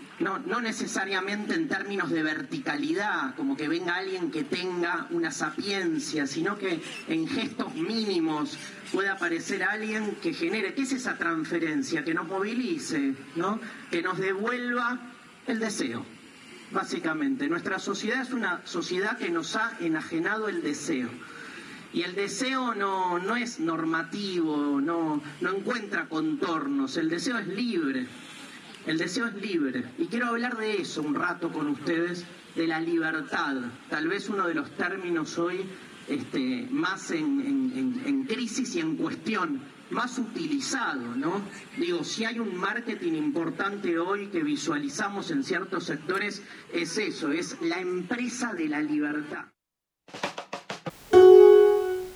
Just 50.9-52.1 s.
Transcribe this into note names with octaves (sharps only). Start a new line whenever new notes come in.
F#4 G#4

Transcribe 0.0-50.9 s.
no, no necesariamente en términos de verticalidad, como que venga alguien que tenga una sapiencia, sino que en gestos mínimos puede aparecer alguien que genere, ¿qué es esa transferencia? Que nos movilice, ¿no? Que nos devuelva el deseo, básicamente. Nuestra sociedad es una sociedad que nos ha enajenado el deseo. Y el deseo no, no es normativo, no, no encuentra contornos, el deseo es libre. El deseo es libre. Y quiero hablar de eso un rato con ustedes, de la libertad. Tal vez uno de los términos hoy este, más en, en- en- crisis y en cuestión, más utilizado, ¿no? Digo, si hay un marketing importante hoy que visualizamos en ciertos sectores, es eso, es la empresa de la libertad.